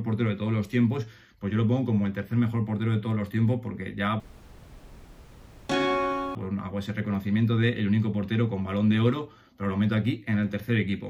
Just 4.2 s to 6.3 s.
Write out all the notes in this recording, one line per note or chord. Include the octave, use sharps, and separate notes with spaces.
C#4 F#4 G#5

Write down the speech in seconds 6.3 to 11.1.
pues, hago ese reconocimiento de el único portero con balón de oro, pero lo meto aquí en el tercer equipo.